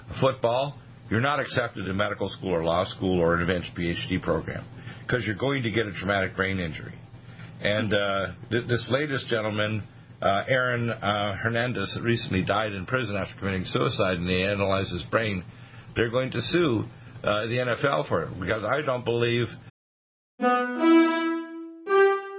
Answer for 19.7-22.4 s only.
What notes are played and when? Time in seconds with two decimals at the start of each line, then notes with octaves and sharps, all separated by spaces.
20.41 B3
20.78 E4
21.89 G4